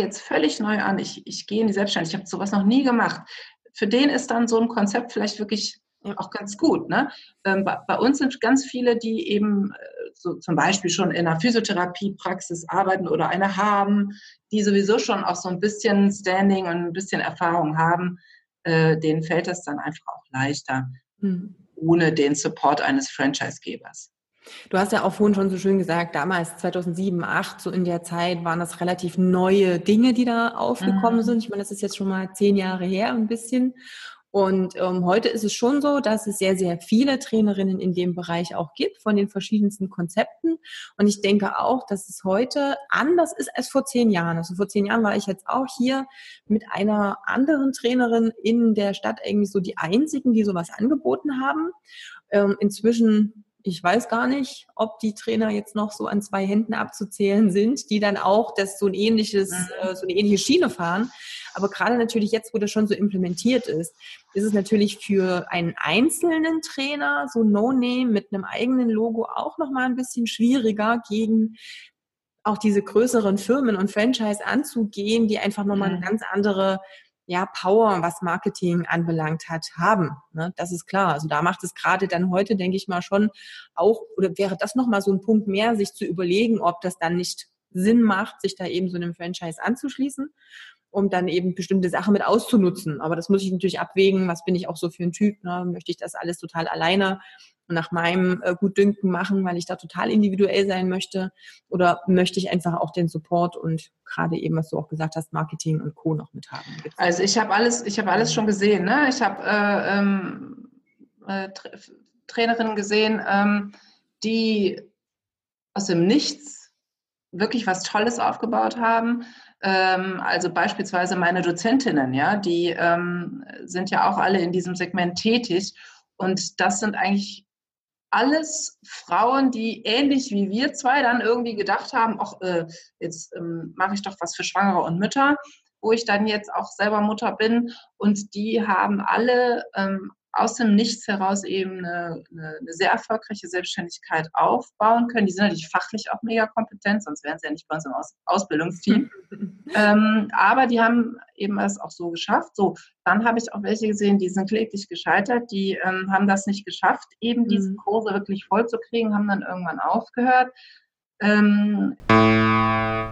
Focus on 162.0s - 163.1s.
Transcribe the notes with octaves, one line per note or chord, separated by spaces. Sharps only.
A2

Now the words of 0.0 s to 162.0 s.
jetzt völlig neu an, ich, ich gehe in die Selbstständigkeit, ich habe sowas noch nie gemacht. Für den ist dann so ein Konzept vielleicht wirklich auch ganz gut. Ne? Ähm, bei, bei, uns sind ganz viele, die eben äh, so zum Beispiel schon in einer Physiotherapiepraxis arbeiten oder eine haben, die sowieso schon auch so ein bisschen Standing und ein bisschen Erfahrung haben. Äh, denen fällt das dann einfach auch leichter, mhm. ohne den Support eines Franchisegebers. Du hast ja auch vorhin schon so schön gesagt, damals 2007, 2008, so in der Zeit waren das relativ neue Dinge, die da aufgekommen mhm. sind. Ich meine, das ist jetzt schon mal zehn Jahre her, ein bisschen. Und ähm, heute ist es schon so, dass es sehr, sehr viele Trainerinnen in dem Bereich auch gibt, von den verschiedensten Konzepten. Und ich denke auch, dass es heute anders ist als vor zehn Jahren. Also vor zehn Jahren war ich jetzt auch hier mit einer anderen Trainerin in der Stadt irgendwie so die einzigen, die sowas angeboten haben. Ähm, inzwischen ich weiß gar nicht, ob die Trainer jetzt noch so an zwei Händen abzuzählen sind, die dann auch das so ein ähnliches, mhm. äh, so eine ähnliche Schiene fahren. Aber gerade natürlich jetzt, wo das schon so implementiert ist, ist es natürlich für einen einzelnen Trainer, so No-Name mit einem eigenen Logo auch nochmal ein bisschen schwieriger gegen auch diese größeren Firmen und Franchise anzugehen, die einfach nochmal eine mhm. ganz andere ja, Power, was Marketing anbelangt hat, haben. Ne? Das ist klar. Also da macht es gerade dann heute, denke ich mal, schon auch, oder wäre das nochmal so ein Punkt mehr, sich zu überlegen, ob das dann nicht Sinn macht, sich da eben so einem Franchise anzuschließen, um dann eben bestimmte Sachen mit auszunutzen. Aber das muss ich natürlich abwägen, was bin ich auch so für ein Typ, ne? möchte ich das alles total alleine nach meinem äh, Gutdünken machen, weil ich da total individuell sein möchte? Oder möchte ich einfach auch den Support und gerade eben, was du auch gesagt hast, Marketing und Co. noch mit haben? Gibt's also ich habe alles, ich habe alles schon gesehen. Ne? Ich habe äh, ähm, äh, Trainerinnen gesehen, ähm, die aus dem Nichts wirklich was Tolles aufgebaut haben. Ähm, also beispielsweise meine Dozentinnen, ja, die ähm, sind ja auch alle in diesem Segment tätig. Und das sind eigentlich alles Frauen, die ähnlich wie wir zwei dann irgendwie gedacht haben, ach, äh, jetzt ähm, mache ich doch was für Schwangere und Mütter, wo ich dann jetzt auch selber Mutter bin. Und die haben alle ähm, aus dem Nichts heraus eben eine, eine, eine, sehr erfolgreiche Selbstständigkeit aufbauen können. Die sind natürlich fachlich auch mega kompetent, sonst wären sie ja nicht bei uns im Aus Ausbildungsteam. ähm, aber die haben eben es auch so geschafft. So, dann habe ich auch welche gesehen, die sind kläglich gescheitert, die ähm, haben das nicht geschafft, eben diese mhm. Kurse wirklich voll zu kriegen, haben dann irgendwann aufgehört. Ähm,